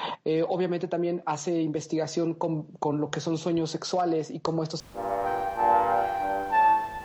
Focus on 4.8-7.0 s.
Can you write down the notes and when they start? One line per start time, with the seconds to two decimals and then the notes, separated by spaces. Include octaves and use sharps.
4.93 G2 A#2
5.25 G5
5.56 G2 A#2 A5
5.89 G5
6.19 G2
6.51 A2 A5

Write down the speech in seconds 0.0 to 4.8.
Eh, obviamente también hace investigación con, con lo que son sueños sexuales y cómo estos